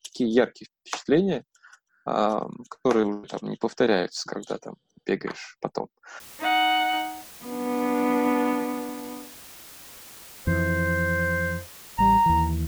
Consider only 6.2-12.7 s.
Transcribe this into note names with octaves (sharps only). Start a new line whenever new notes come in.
D#4 F#5
B3 D4
F2 E3 C5
A1 G3 A#5
D#2 E3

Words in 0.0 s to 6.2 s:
такие яркие впечатления, которые там не повторяются, когда там бегаешь потом.